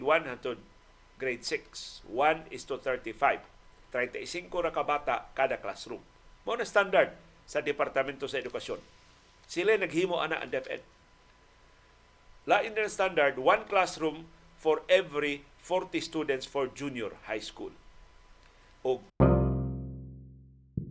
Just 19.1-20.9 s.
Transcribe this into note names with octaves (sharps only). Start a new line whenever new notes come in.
C2 C3 F3 D5 D#5